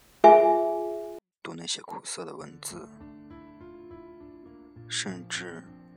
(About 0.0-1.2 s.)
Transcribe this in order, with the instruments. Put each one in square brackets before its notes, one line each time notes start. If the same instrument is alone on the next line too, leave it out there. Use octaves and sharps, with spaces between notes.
[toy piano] F4 G#4 E5 G#5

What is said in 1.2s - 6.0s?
读那些苦涩的文字，甚至